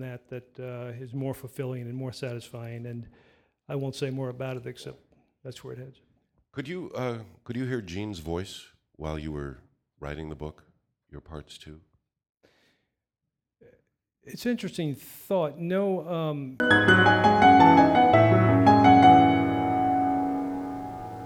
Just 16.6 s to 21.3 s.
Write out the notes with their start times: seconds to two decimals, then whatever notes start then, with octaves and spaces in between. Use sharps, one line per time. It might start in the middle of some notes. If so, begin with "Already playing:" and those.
Already playing: B3 D#4 F#6
16.70 G#2 G#6
16.88 F#3 F#6
17.06 D#4 G#5
17.24 G#3 G#5
17.42 F#2 F#5
17.59 E3 A5
17.77 D#4 G#5
17.95 B3 F#5
18.13 A2 E5
18.31 F#3
18.48 F#2
18.66 G#3 G#5
18.84 F#2 F#5
19.02 E3 F#5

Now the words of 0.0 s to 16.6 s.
that that is more fulfilling and more satisfying. And I won't say more about it except that's where it heads. Could you uh, could you hear Gene's voice while you were writing the book, your parts too? It's interesting thought. No, um,